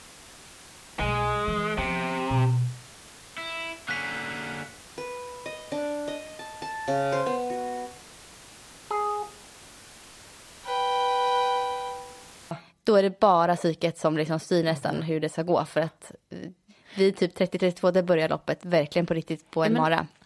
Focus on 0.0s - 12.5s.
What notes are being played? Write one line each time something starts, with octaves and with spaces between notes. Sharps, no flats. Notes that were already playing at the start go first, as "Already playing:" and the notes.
B1 F#3 G#3
E3
C3 F3 B3
B2
E4
D3 A#3 C#4 F#6 B6
B4
D#5
D4
D#5
A5
A5
C#3
C5
B3
F#4
G#4
B4 G5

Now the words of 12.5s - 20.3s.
Då är det bara psyket som liksom styr nästan hur det ska gå för att vid typ 30-32 där börjar loppet verkligen på riktigt på en mara.